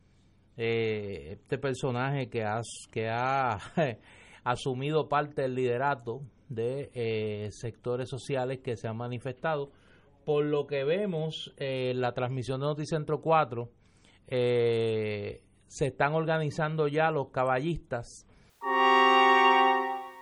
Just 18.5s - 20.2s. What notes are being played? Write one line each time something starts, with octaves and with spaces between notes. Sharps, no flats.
C4 F#4 G4 A#5 C#6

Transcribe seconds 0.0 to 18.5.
eh, este personaje que, que ha asumido parte del liderato de eh, sectores sociales que se han manifestado. Por lo que vemos en la transmisión de Noticentro 4, se están organizando ya los caballistas